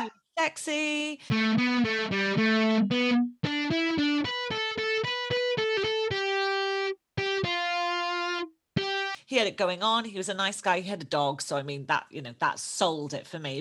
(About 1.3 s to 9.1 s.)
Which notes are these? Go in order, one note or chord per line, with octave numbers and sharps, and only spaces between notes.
A3
B3
A3
G3
A3
B3
D4
E4
D4
B4
A4
A4
B4
B4
A4
G4
A4
G4
G4
F4
G4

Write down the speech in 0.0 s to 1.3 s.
He was sexy.